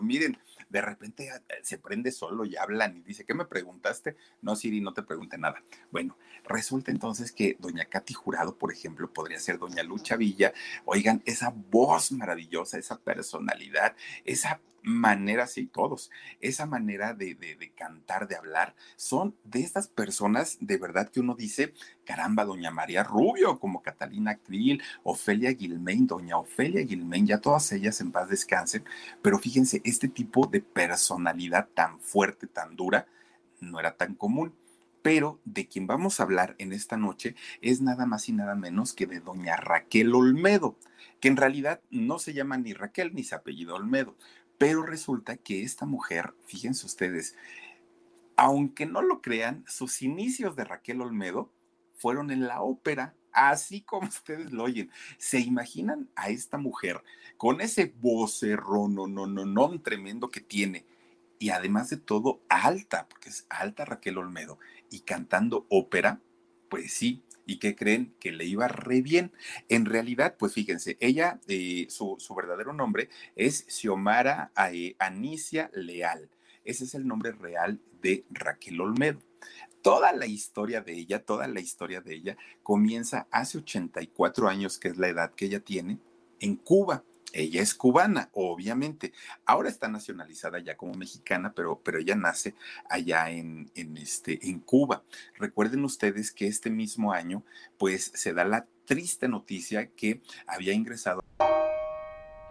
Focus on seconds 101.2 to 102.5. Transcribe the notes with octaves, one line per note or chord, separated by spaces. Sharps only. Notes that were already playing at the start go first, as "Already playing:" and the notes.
D#5 G5 A#5 C#6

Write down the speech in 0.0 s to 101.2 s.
miren, de repente ah, se prende solo y hablan y dice, ¿qué me preguntaste? No, Siri, no te pregunté nada. Bueno, resulta entonces que doña Katy Jurado, por ejemplo, podría ser doña Lucha Villa. Oigan, esa voz maravillosa, esa personalidad, esa manera, sí, todos, esa manera de, de, cantar, de hablar, son de estas personas de verdad que uno dice, caramba, doña María Rubio, como Catalina Krill, Ofelia Gilmain, doña Ofelia Gilmain, ya todas ellas en paz descansen, pero fíjense, este tipo de personalidad tan fuerte, tan dura, no era tan común. Pero de quien vamos a hablar en esta noche es nada más y nada menos que de doña Raquel Olmedo, que en realidad no se llama ni Raquel ni se apellido Olmedo, pero resulta que esta mujer, fíjense ustedes, aunque no lo crean, sus inicios de Raquel Olmedo fueron en la ópera, así como ustedes lo oyen. ¿Se imaginan a esta mujer con ese vocerrón, no, no, no, tremendo que tiene? Y además de todo, alta, porque es alta Raquel Olmedo, y cantando ópera, pues sí, ¿Y qué creen? Que le iba re bien. En realidad, pues fíjense, ella, eh, su, su, verdadero nombre es Xiomara Anicia Leal. Ese es el nombre real de Raquel Olmedo. Toda la historia de ella, toda la historia de ella comienza hace 84 años, que es la edad que ella tiene, en Cuba ella es cubana, obviamente. Ahora está nacionalizada ya como mexicana, pero, pero ella nace allá en, en, este, en Cuba. Recuerden ustedes que este mismo año, pues se da la triste noticia que había ingresado